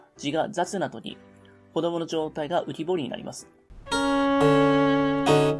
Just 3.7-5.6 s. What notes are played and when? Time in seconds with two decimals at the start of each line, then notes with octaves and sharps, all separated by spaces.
3.92 C#4 A#4
4.41 D3
5.26 D3 D#4 F#4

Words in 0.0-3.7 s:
字が雑な時、子供の状態が浮き彫りになります。